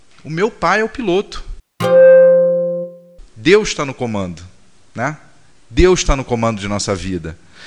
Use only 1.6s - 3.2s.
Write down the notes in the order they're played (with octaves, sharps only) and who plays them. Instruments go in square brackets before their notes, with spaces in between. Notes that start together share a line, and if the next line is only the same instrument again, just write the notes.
[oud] F3 G4 C5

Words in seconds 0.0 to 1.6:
O meu pai é o piloto.